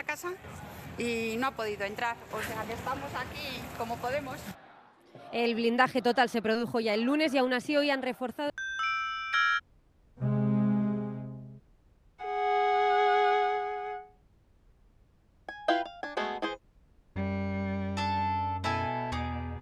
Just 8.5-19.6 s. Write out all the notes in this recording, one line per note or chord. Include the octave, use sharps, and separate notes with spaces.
G6
E6 D7
E6 F6 G#6 A#6 D7
C3 G#3
G#4 F#5
G#5
E4 F4 B4 F5 G5
F5
D4 G#5
G#3 A3 B3 F#4 G#4
E3 G#4 C5
F#2 G3
D4 A4
B2 E4 A4 G#5
E2 D#4 G#4 D6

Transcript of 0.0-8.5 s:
casa y no ha podido entrar. O sea, que estamos aquí como podemos. El blindaje total se produjo ya el lunes y aún así hoy han reforzado